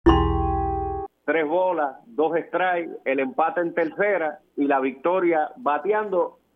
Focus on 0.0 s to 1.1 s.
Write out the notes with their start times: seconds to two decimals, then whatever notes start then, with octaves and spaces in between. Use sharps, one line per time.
0.06 B1 E2 E4 G4 G#4 C6 C#6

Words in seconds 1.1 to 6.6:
tres bolas, dos strikes, el empate en tercera y la victoria bateando